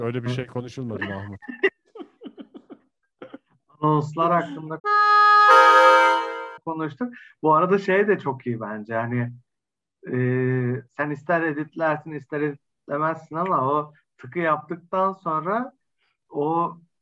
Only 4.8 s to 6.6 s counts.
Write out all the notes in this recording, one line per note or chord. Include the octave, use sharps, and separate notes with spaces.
G#4
E4 A#4 C5